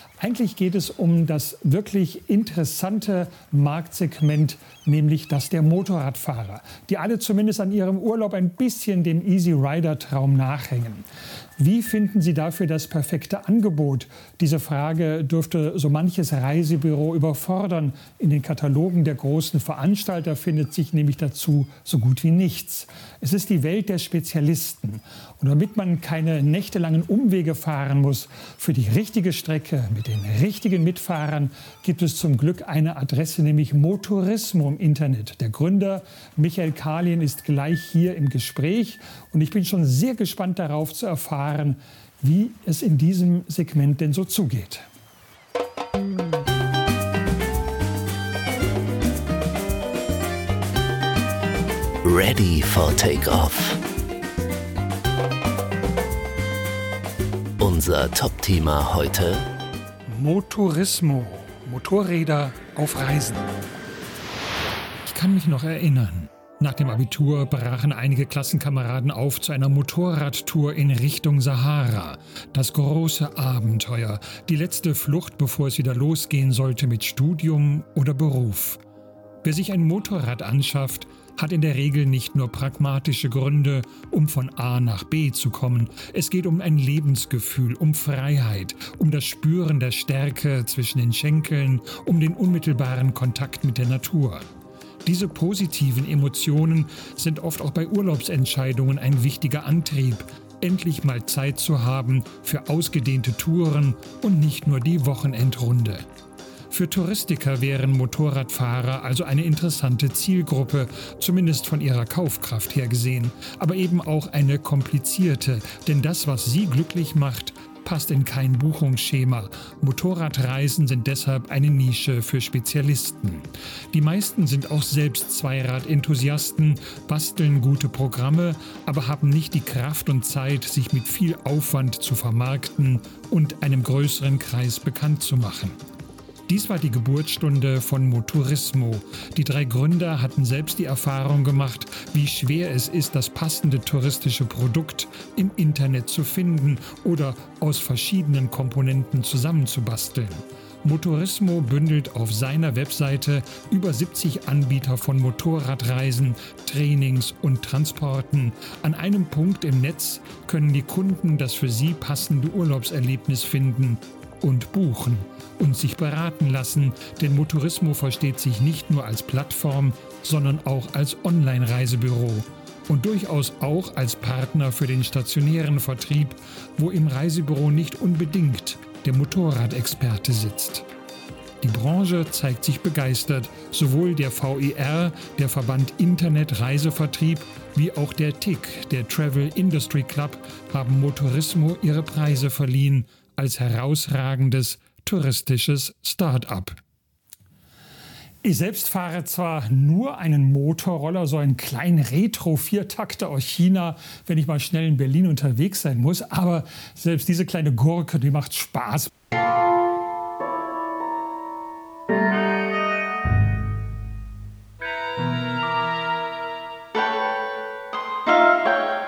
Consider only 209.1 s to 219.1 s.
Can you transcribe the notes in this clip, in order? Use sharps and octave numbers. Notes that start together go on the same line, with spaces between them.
F4 A4 B5 D6
E4 C#5 D5
A#5
G3 A3 F4 A#5
D#4 F#5
D#5
D#1 G#1
E4 B4 A#5 G6 G#6 C#7
B2 E3 B3 A#4
D6
A4 B4 C#5 G5
C6 D#6
D#4 F4 E5 F5
C#5 G5